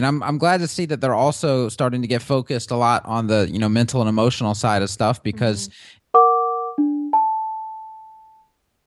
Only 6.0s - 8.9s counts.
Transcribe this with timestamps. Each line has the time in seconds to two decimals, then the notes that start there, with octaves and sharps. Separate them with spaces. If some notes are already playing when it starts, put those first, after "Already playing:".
6.14 A#4 F#5 D6
6.78 D4
7.13 A5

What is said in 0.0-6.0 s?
And I'm I'm glad to see that they're also starting to get focused a lot on the, you know, mental and emotional side of stuff because mm-hmm.